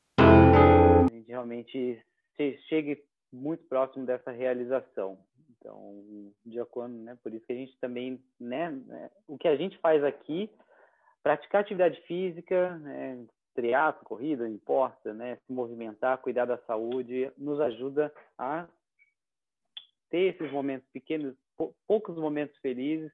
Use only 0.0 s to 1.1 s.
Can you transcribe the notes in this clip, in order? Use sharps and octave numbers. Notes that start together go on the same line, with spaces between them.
F2 C3 E3 G#3 E4
C4 D4 G#4